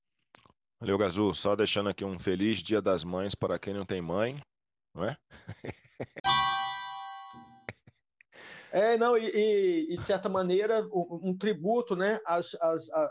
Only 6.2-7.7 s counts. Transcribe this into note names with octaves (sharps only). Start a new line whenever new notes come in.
G5 B5 C#6 D6